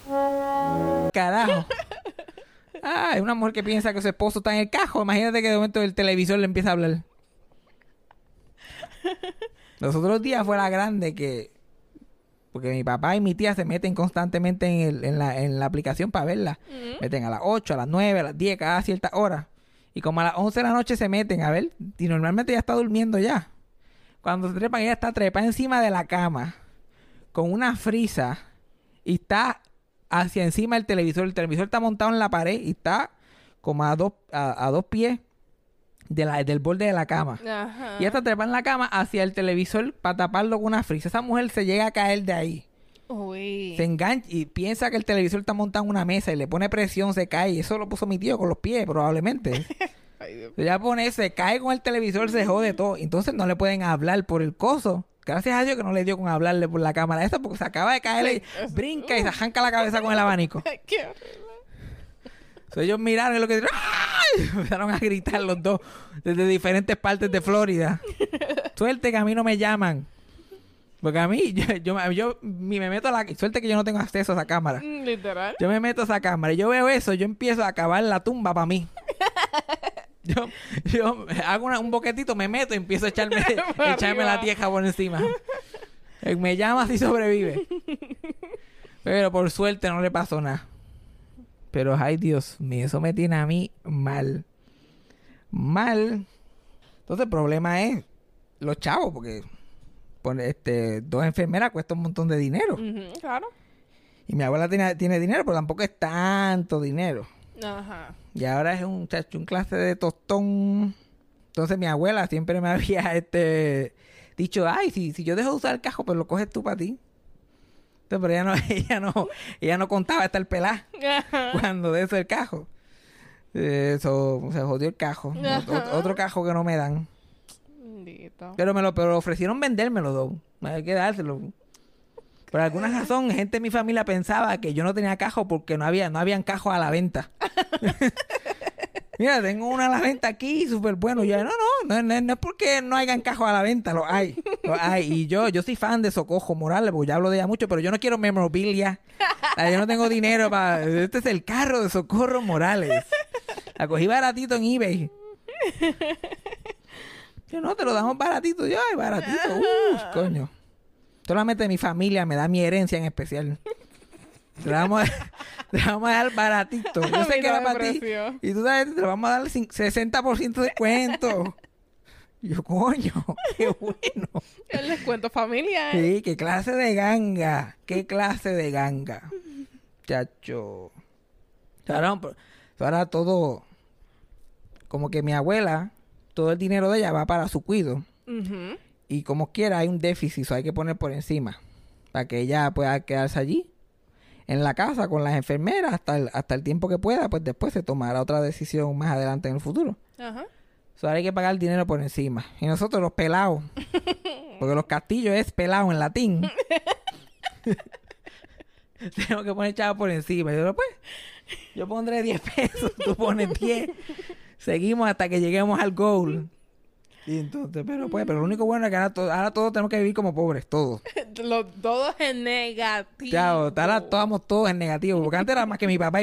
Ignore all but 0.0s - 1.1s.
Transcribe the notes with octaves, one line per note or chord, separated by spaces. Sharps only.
C#4
C#4
E2
C#4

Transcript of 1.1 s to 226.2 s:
carajo. Ah, es una mujer que piensa que su esposo está en el cajo. Imagínate que de momento el televisor le empieza a hablar. Los otros días fue la grande que porque mi papá y mi tía se meten constantemente en, el- en la, en la aplicación para verla. Meten a las 8, a las 9, a las 10, cada cierta hora. Y como a las 11 de la noche se meten a ver. Y normalmente ya está durmiendo ya. Cuando se trepan, ella está trepada encima de la cama. Con una frisa. Y está hacia encima del televisor. El televisor está montado en la pared. Y está como a dos, a, a dos pies de la- del borde de la cama. Ajá. Y ella está trepada en la cama hacia el televisor para taparlo con una frisa. Esa mujer se llega a caer de ahí. Uy. Se engancha y piensa que el televisor está montado en una mesa y le pone presión, se cae. Y eso lo puso mi tío con los pies, probablemente. Ay, ya pone, se cae con el televisor, se jode todo. Entonces no le pueden hablar por el coso. Gracias a Dios que no le dio con hablarle por la cámara esa porque se acaba de caer y brinca y se arranca la cabeza con el abanico. Ay, qué horrible. So, ellos miraron y lo que dijeron, ¡ay! empezaron a gritar los dos desde diferentes partes de Florida. Suerte que a mí no me llaman. Porque a mí, yo, yo, yo- me meto a la... Suerte que yo no tengo acceso a esa cámara. Mm, Literal. Yo me meto a esa cámara y yo veo eso, yo empiezo a acabar la tumba para mí. Yo, yo hago una- un boquetito, me meto y empiezo a echarme, echarme la tierra por encima. Eh, Me llama si sobrevive. Pero por suerte no le pasó nada. Pero ay Dios mío, eso me tiene a mí mal. Mal. Entonces el problema es los chavos, porque pone, este, dos enfermeras cuesta un montón de dinero. Claro. Y mi abuela tiene, tiene dinero, pero tampoco es tanto dinero. Ajá. Y ahora es un chacho, un clase de tostón. Entonces mi abuela siempre me había este dicho, ay, si, si yo dejo de usar el cajo, pues lo coges tú para ti. Entonces, pero ella no, ella no, ella no contaba estar pelada Ajá. cuando de eso el cajo. Eso, se jodió el cajo. Ot- otro cajo que no me dan. Bendito. Pero me lo, pero ofrecieron vendérmelo, dos. Hay que dárselo. Por alguna razón, gente de mi familia pensaba que yo no tenía cajo porque no había, no habían cajos a la venta. Mira, tengo una a la venta aquí, súper bueno. Y yo, no, no, no, no, no es porque no hayan cajos a la venta, lo hay. Lo hay. Y yo, yo soy fan de Socojo Morales, porque ya hablo de ella mucho, pero yo no quiero memorabilia. Yo no tengo dinero para... Este es el carro de Socorro Morales. La cogí baratito en eBay. Yo no, te lo damos baratito. Yo, ay, baratito. Uy, coño. Solamente mi familia me da mi herencia en especial. Te la vamos a, te la vamos a dar baratito. Yo A sé que era para ti. Y tú sabes, te lo vamos a dar cin- 60% de descuento. Yo, coño, qué bueno. El descuento familiar. Sí, qué clase de ganga. Qué clase de ganga. Chacho. Ahora, ahora todo. Como que mi abuela, todo el dinero de ella va para su cuido. Y como quiera, hay un déficit, so hay que poner por encima. Para que ella pueda quedarse allí, en la casa, con las enfermeras, hasta el, hasta el tiempo que pueda. Pues después se tomará otra decisión más adelante en el futuro. Ajá. So, ahora hay que pagar el dinero por encima. Y nosotros los pelados. Porque los castillos es pelado en latín. Tengo que poner chavo por encima. Y yo, pues, yo pondré 10 pesos, tú pones 10. Seguimos hasta que lleguemos al goal. Y entonces, pero pues, pero lo único bueno es que ahora, to- ahora todos tenemos que vivir como pobres, todos. Lo- todo es negativo. Chao, ahora estamos todos en negativo. Porque antes era más que mi papá